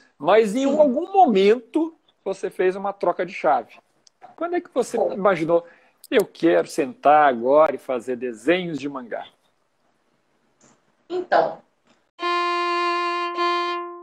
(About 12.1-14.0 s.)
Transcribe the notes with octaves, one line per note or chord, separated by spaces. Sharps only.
F4
F4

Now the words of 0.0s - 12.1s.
mas em algum momento você fez uma troca de chave. Quando é que você imaginou, eu quero sentar agora e fazer desenhos de mangá? Então,